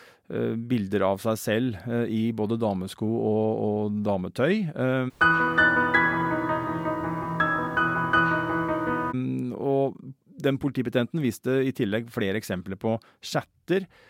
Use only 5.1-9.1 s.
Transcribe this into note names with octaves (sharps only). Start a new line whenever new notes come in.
E3 D#6 F#6
B3
D#4 F#6 A6
B3
E3 G#6 B6
E3
D#4
D#4
E3
D#4
E3
E3
D#4 E6 G#6
B3
E3 D#6 F#6
E3
E3 D#6 F#6
D#4
E3
D#4
B3